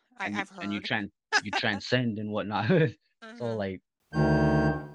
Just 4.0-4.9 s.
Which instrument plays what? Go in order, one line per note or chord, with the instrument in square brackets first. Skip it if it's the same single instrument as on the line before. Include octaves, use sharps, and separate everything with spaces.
[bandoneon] D2 D#3 G6